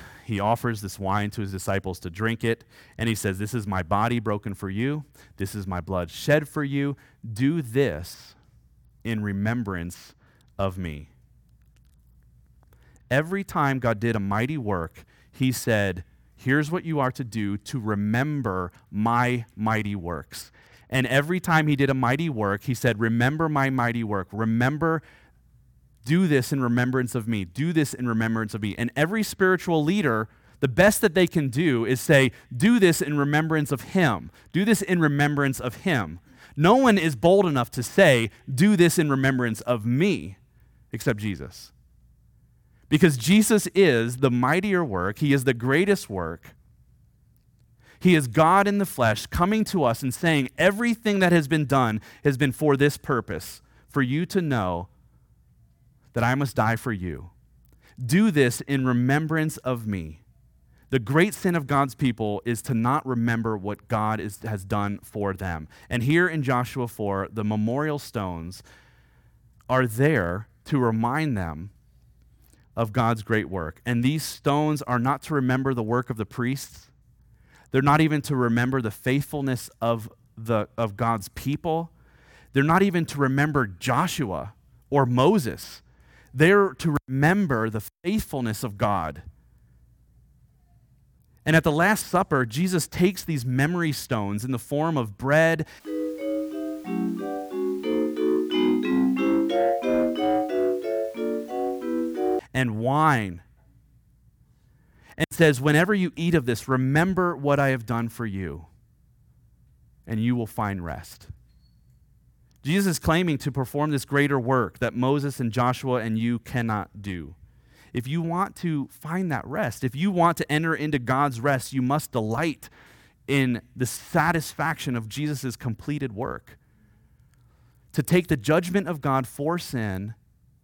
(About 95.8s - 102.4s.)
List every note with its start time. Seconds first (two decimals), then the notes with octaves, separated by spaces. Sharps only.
95.85 D#4 G#4 B4
96.18 D#4 G#4 C#5
96.51 D#4 G4 C5 E5
96.84 F#3 A3 C#4 E4 G4
97.17 D4 G4 B4 D5 F#5
97.51 G#3 C#4 F#4
97.83 A#3 D#4 F#4 A4 C5
98.16 A#3 D#4 F#4 A4
98.50 G#3 B3 D#4 F#4
98.83 G3 C4 F4 G#4
99.16 G#3 C#4 E4 G4 C5
99.49 F4 A#4 C#5 F5
99.82 B3 E4 G4 C5 D#5
100.16 D#4 G#4 C#5 F#5
100.49 D4 F#4 B4 E5
100.82 F4 A4 C#5 E5
101.15 A#3 D4 F4 A4 D5
101.48 C#4 F#4 B4 D#5 F#5
101.81 B3 E4 G4 B4
102.15 D#4 F#4 A#4 D5 F#5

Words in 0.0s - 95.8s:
he offers this wine to his disciples to drink it, and he says, This is my body broken for you, this is my blood shed for you. Do this in remembrance of me. Every time God did a mighty work, he said, Here's what you are to do to remember my mighty works. And every time he did a mighty work, he said, Remember my mighty work. Remember do this in remembrance of me. Do this in remembrance of me. And every spiritual leader, the best that they can do is say, Do this in remembrance of him. Do this in remembrance of him. No one is bold enough to say, Do this in remembrance of me, except Jesus. Because Jesus is the mightier work, He is the greatest work. He is God in the flesh coming to us and saying, Everything that has been done has been for this purpose, for you to know that I must die for you. Do this in remembrance of me. The great sin of God's people is to not remember what God is, has done for them. And here in Joshua 4, the memorial stones are there to remind them of God's great work. And these stones are not to remember the work of the priests, they're not even to remember the faithfulness of, the, of God's people, they're not even to remember Joshua or Moses. They're to remember the faithfulness of God. And at the Last Supper, Jesus takes these memory stones in the form of bread